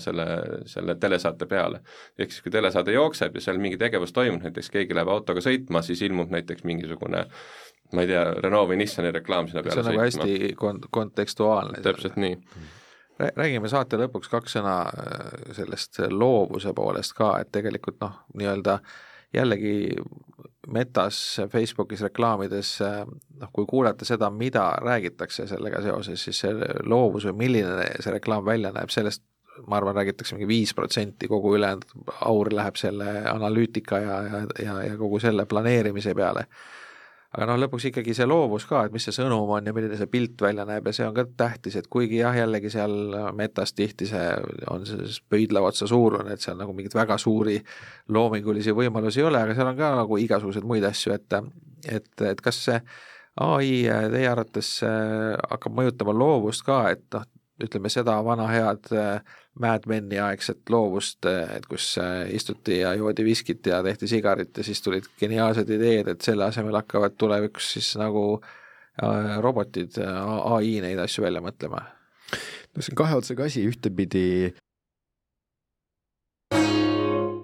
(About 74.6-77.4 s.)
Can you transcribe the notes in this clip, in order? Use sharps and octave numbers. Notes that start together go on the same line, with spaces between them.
G#2 C#4 D#4 F4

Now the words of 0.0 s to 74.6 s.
selle, selle telesaate peale. ehk siis, kui telesaade jookseb ja seal mingi tegevus toimub, näiteks keegi läheb autoga sõitma, siis ilmub näiteks mingisugune ma ei tea, Renault või Nissani reklaam sinna peale see on nagu hästi kon-, kontekstuaalne. täpselt nii räägime saate lõpuks kaks sõna äh, sellest loovuse poolest ka, et tegelikult noh, nii-öelda jällegi Metas, Facebookis reklaamides noh, kui kuulata seda, mida räägitakse sellega seoses, siis see loovus või milline see reklaam välja näeb, sellest ma arvan, räägitakse mingi viis protsenti, kogu ülejäänud aur läheb selle analüütika ja, ja, ja, ja kogu selle planeerimise peale aga noh, lõpuks ikkagi see loovus ka, et mis see sõnum on ja milline see pilt välja näeb ja see on ka tähtis, et kuigi jah, jällegi seal metas tihti see on see pöidla otsa suurune, et seal nagu mingeid väga suuri loomingulisi võimalusi ei ole, aga seal on ka nagu igasuguseid muid asju, et et, et kas see ai teie arvates äh, hakkab mõjutama loovust ka, et noh, ütleme seda vana head äh, Mad Meni aegset loovust, äh, et kus äh, istuti ja joodi viskit ja tehti sigarit ja siis tulid geniaalsed ideed, et selle asemel hakkavad tulevikus siis nagu robotid, ai neid asju välja mõtlema. no see on kahe otsaga asi, ühtepidi